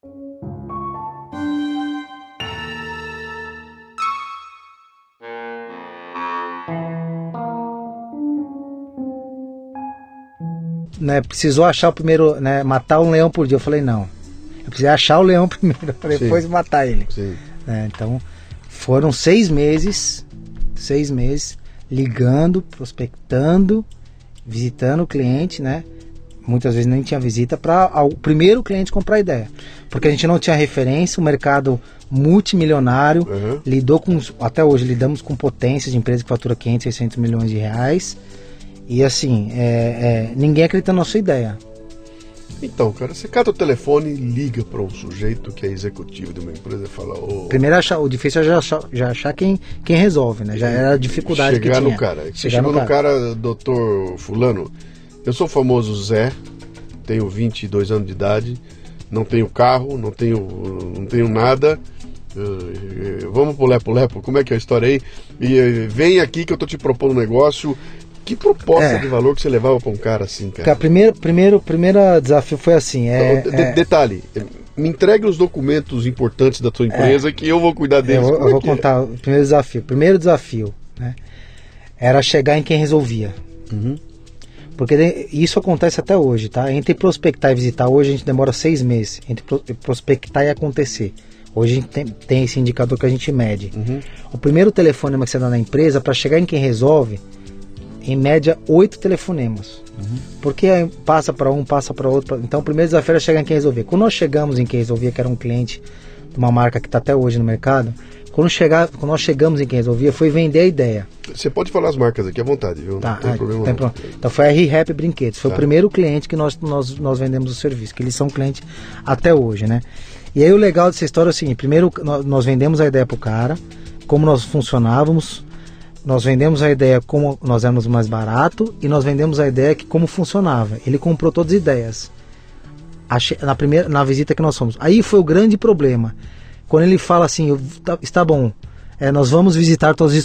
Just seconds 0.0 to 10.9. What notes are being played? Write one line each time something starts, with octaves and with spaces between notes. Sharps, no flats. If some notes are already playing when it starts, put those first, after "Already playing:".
C#4
C#2
C#6
A5
D4 G5 C6
D#2 A4 A#5 E6 F7
C#6 D#6 E6
A#2
F2
F2
E3
A#3
D4
C#4
C4
G#5
E3